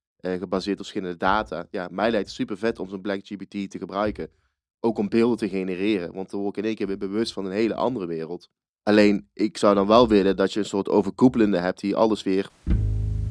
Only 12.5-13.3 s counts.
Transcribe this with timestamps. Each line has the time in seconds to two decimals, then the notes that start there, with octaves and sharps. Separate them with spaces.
12.67 G#1 D#2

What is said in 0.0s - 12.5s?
eh, gebaseerd op verschillende data. Ja, mij lijkt het super vet om zo'n BlackGPT te gebruiken. Ook om beelden te genereren, want dan word ik in één keer weer bewust van een hele andere wereld. Alleen, ik zou dan wel willen dat je een soort overkoepelende hebt die alles weer